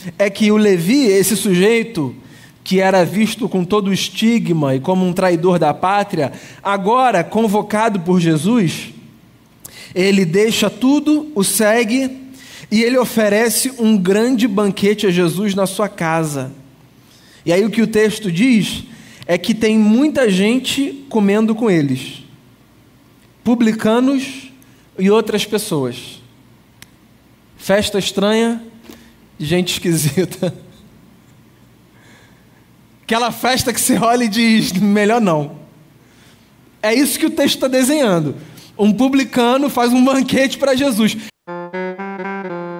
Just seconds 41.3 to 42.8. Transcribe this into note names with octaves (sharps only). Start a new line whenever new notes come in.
F3
F#3
G3
F#3
G3
F#3
F3